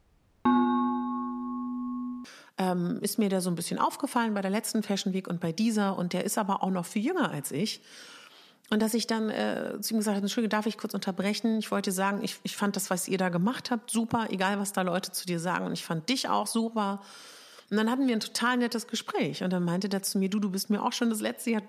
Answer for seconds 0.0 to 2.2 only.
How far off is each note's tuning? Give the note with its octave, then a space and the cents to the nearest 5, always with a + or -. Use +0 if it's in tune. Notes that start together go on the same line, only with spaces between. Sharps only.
B3 +5 C#6 -25